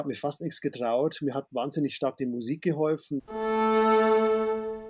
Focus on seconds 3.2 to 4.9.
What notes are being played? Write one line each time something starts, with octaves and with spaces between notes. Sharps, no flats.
A3 A4